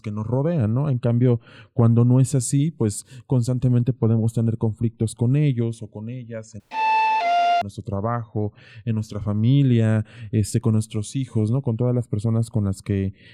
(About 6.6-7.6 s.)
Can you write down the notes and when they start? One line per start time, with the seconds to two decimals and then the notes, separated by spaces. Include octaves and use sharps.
6.75 A5
7.23 F5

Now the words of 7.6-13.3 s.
nuestro trabajo, en nuestra familia, este, con nuestros hijos, ¿no? Con todas las personas con las que